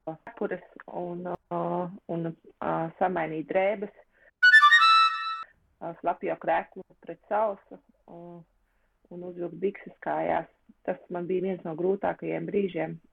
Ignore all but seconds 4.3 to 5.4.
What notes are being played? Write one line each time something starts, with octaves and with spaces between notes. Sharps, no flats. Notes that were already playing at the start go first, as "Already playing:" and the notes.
F#6
A6
D6
A#6
E6